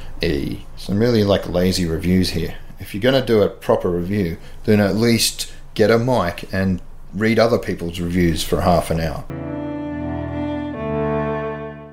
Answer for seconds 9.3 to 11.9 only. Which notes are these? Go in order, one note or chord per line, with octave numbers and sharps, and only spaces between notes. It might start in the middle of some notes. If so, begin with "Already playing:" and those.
Already playing: E2 C#3 E3
D4
E2 B2
D4
D2 D3 A3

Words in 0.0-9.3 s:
E. Some really like lazy reviews here. If you're going to do a proper review, then at least get a mic and read other people's reviews for half an hour.